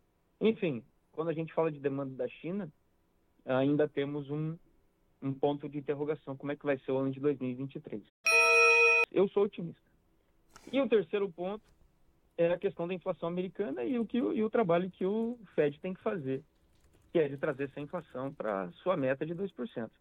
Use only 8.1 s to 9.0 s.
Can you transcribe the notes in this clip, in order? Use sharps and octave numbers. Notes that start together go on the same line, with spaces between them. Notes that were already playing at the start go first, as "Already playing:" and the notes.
A#4 E5 D#7